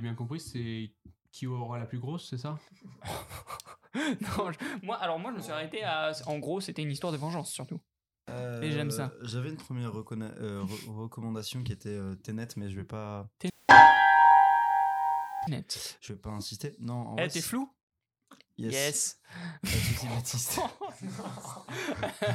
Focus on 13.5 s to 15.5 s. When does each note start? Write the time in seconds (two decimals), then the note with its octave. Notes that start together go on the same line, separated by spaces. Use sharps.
13.69 G5 G#5 A#5 B5 G6 G#6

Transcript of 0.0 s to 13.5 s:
j'ai bien compris, c'est qui aura la plus grosse, c'est ça? Non, je- moi, alors moi je me suis arrêté à. En gros, c'était une histoire de vengeance surtout. Euh, Et j'aime ça. J'avais une première euh, re- recommandation qui était euh, Tenet, mais je vais pas, T'es